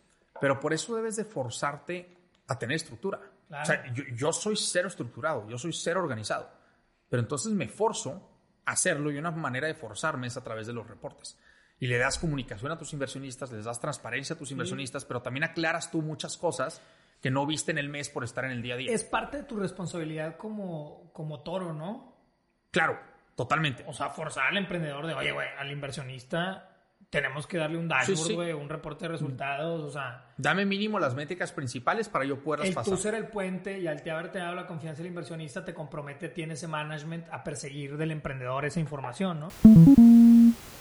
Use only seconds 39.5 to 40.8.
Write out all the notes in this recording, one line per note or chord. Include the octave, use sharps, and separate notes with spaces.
A3
E3
C#4
A#3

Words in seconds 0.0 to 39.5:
Pero por eso debes de forzarte a tener estructura. Claro. O sea, yo, yo soy cero estructurado, yo soy cero organizado. Pero entonces me forzo hacerlo y una manera de forzarme es a través de los reportes. Y le das comunicación a tus inversionistas, les das transparencia a tus inversionistas, pero también aclaras tú muchas cosas que no viste en el mes por estar en el día a día. Es parte de tu responsabilidad como, como toro, ¿no? Claro, totalmente. O sea, forzar al emprendedor de, oye, güey, al inversionista tenemos que darle un dashboard, Sí, sí. güey, un reporte de resultados, o sea, Dame mínimo las métricas principales para yo poderlas el pasar. tú ser el puente y al te haberte dado la confianza del inversionista te compromete, tiene ese management a perseguir del emprendedor esa información, ¿no?